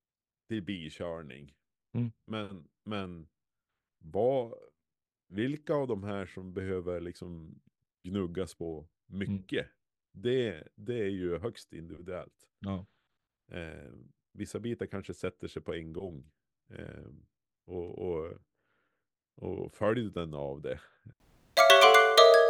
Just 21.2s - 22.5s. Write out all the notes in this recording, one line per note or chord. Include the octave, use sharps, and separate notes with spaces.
C#5 E5 F5 D6 F6 C#7
G4 C#5 C#6 F#6 B6 G7
A4 F5 F#5 C6 D6 D7
D6 F#6 C7
A#4 C#5 D#5 E5 D6 D#6
G#6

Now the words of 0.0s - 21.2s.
till bilkörning. Mm. Men, men vad, vilka av de här som behöver liksom gnuggas på mycket, mm. det, det är ju högst individuellt. Ja. Eh, vissa bitar kanske sätter sig på en gång. Eh, och, och, och följden av det.